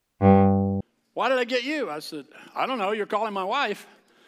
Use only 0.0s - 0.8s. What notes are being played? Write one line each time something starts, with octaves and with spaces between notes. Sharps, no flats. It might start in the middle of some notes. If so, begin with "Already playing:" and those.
G2